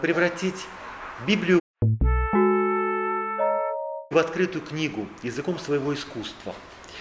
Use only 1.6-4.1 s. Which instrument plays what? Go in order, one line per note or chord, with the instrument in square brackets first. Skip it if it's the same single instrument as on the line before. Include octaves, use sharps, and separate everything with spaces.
[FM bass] A2
[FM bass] B1 [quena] A4
[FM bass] G#3 [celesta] F#4 G#5
[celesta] C#5 D#5 A#5